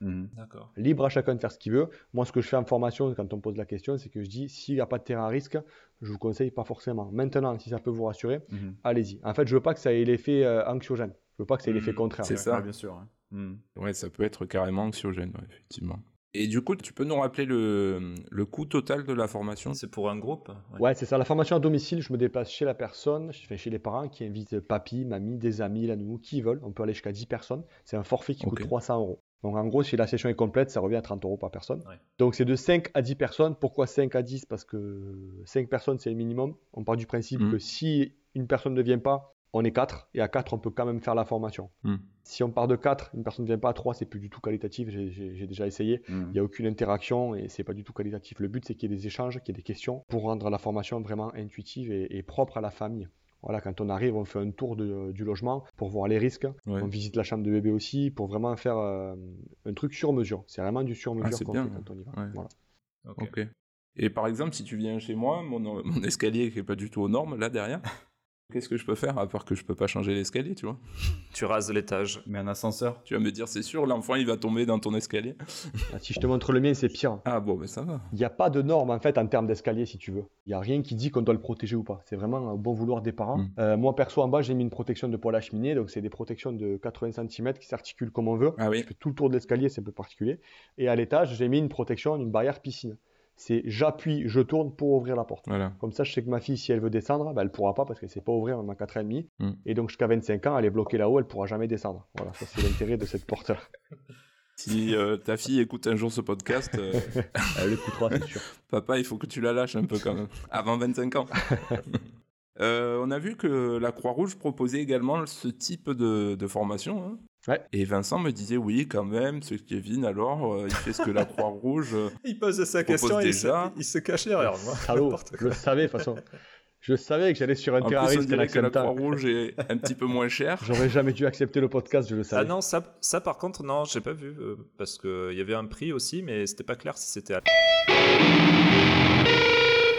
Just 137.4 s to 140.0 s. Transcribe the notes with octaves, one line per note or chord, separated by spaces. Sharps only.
E5
F#4 G#4 A4 B4 C#5
E3 F3 A3 D4 D#4
F2 A2 C3 D#4 G4
A#4 B4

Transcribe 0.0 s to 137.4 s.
D'accord. Libre à chacun de faire ce qu'il veut. Moi ce que je fais en formation quand on me pose la question c'est que je dis s'il n'y a pas de terrain à risque, je vous conseille pas forcément. Maintenant si ça peut vous rassurer, allez-y. En fait je veux pas que ça ait l'effet euh, anxiogène. Je veux pas que ça ait l'effet contraire. C'est ça. ouais, bien sûr. ouais. Hmm. Ouais, ça peut être carrément anxiogène, ouais, effectivement. Et du coup, tu peux nous rappeler le, le coût total de la formation? C'est pour un groupe Ouais, c'est ça. La formation à domicile, je me déplace chez la personne, je fais chez les parents qui invitent papy, mamie, des amis, la nounou, qui veulent. On peut aller jusqu'à 10 personnes. C'est un forfait qui coûte 300 euros. Donc en gros, si la session est complète, ça revient à 30 euros par personne. Ouais. Donc c'est de 5 à 10 personnes. Pourquoi 5 à 10 Parce que 5 personnes, c'est le minimum. On part du principe Mhm. que si une personne ne vient pas, on est 4. Et à 4, on peut quand même faire la formation. Mhm. Si on part de 4, une personne ne vient pas à 3, c'est plus du tout qualitatif. J'ai- déjà essayé. Hmm. Il n'y a aucune interaction et c'est pas du tout qualitatif. Le but, c'est qu'il y ait des échanges, qu'il y ait des questions pour rendre la formation vraiment intuitive et, et propre à la famille. Voilà, quand on arrive, on fait un tour de- du logement pour voir les risques. Ouais. On visite la chambre de bébé aussi pour vraiment faire euh, un truc sur mesure. C'est vraiment du sur Ah, mesure qu'on fait quand on y va. Ouais. Voilà. Ok. Et par exemple, si tu viens chez moi, mon, mon escalier qui est pas du tout aux normes, là derrière, qu'est-ce que je peux faire à part que je peux pas changer l'escalier, tu vois? Tu rases l'étage. Mais un ascenseur? Tu vas me dire, c'est sûr, l'enfant il va tomber dans ton escalier? Ah, Si je te montre le mien, c'est pire. Ah bon, mais ça va. Il n'y a pas de norme en fait en termes d'escalier si tu veux. Il n'y a rien qui dit qu'on doit le protéger ou pas. C'est vraiment un bon vouloir des parents. Mm. Euh, moi perso en bas j'ai mis une protection de poêle à cheminée, donc c'est des protections de 80 cm qui s'articulent comme on veut. Ah oui. Tout le tour de l'escalier, c'est un peu particulier. Et à l'étage j'ai mis une protection, une barrière piscine. C'est j'appuie, je tourne pour ouvrir la porte. Voilà. Comme ça je sais que ma fille si elle veut descendre, bah, elle pourra pas parce qu'elle sait pas ouvrir même à 4 ans et demi. Mm. Et donc jusqu'à 25 ans elle est bloquée là-haut, elle pourra jamais descendre. Voilà, ça c'est l'intérêt de cette porte. Si euh, ta fille écoute un jour ce podcast, euh, Elle l'écoutera c'est sûr. papa, il faut que tu la lâches un peu quand même. Avant 25 ans. Euh, on a vu que la Croix-Rouge proposait également ce type de, de formation. hein. Ouais. Et Vincent me disait oui, quand même, ce Kevin, alors, euh, il fait ce que la Croix-Rouge. euh, Il posait sa Propose question et il déjà. se, il se cache derrière moi. N'importe je le savais de toute façon. Je savais que j'allais sur un risque dirait que la. Croix-Rouge est un petit peu moins chère. J'aurais jamais dû accepter le podcast, je le Ah savais. non, ça, ça par contre, non, j'ai pas vu. euh, parce qu'il y avait un prix aussi, mais c'était pas clair si c'était à